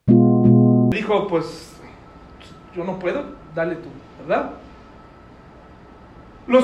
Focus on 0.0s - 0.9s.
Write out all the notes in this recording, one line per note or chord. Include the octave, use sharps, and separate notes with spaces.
B2 G#3 B3 F4
B2 G#3 B3 F4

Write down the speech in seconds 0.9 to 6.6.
dijo, pues, yo no puedo, dale tú, ¿verdad? Los